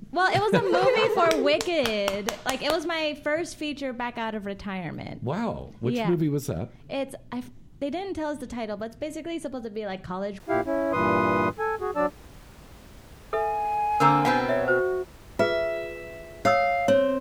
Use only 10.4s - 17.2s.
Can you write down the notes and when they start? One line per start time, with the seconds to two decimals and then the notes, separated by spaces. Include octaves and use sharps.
10.49 A#2 E4 G4 F5
10.66 C#4 E4
10.92 G2 A#2 E3 B4 C6 D#6
11.59 A4 G#5
11.81 F#4 G#4
11.96 F#3 D4 D5 A5 E6
13.33 A4 B4 E5 G#5
14.00 D3 A#3 C4 A#4 A#5 E6
14.25 B2 B3 C4 F5 F#5
14.49 C#5 E5
14.68 F#4 C5
15.39 F4 G#4 B4 E5
16.45 C#5 F5 D#6 E6
16.88 C4 C#5